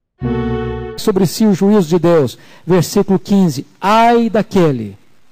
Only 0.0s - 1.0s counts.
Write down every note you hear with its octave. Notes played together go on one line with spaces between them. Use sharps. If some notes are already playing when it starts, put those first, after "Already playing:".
C2 B2 A#3 F#4 A4